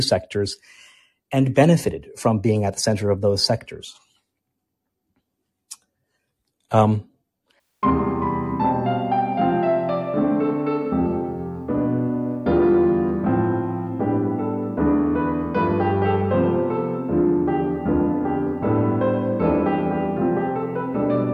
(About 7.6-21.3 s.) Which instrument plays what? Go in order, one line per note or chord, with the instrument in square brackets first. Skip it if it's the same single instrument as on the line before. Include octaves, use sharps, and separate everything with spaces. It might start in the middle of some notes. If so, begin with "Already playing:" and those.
[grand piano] E2 C3 G3 C6
B5
B2 G3 C4 A5
F5
G5
C3 F3 C4 F5
E5
D5
D3 A3 C4
A4
A4
F2 C3 F3 G4
B2 B3 D4
E2 D3 G3 B3 D4 F4
F4
A2 F3 C4
A2 G3 B3 D4 G4
A4
E2 D3 A3 D4 B4
B4
G2 F3 A3 B4
G4
G4
A4
C3 F3 B3 C5
A4
E2 D3 F3 F4
G4
F2 D3 F3 B3 F4
G4
A2 G3 B3 D4 A4
C5
F2 E3 G3 B3 D4 A4
G4
G4
C3 F3 C4 F4
G4
A4
B4
B2 G3 D4 A4
D5